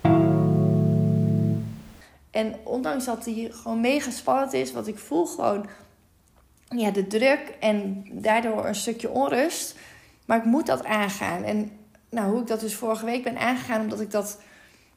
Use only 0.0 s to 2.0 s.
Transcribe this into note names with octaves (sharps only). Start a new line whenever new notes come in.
A2 D#3 F#3 E4 F5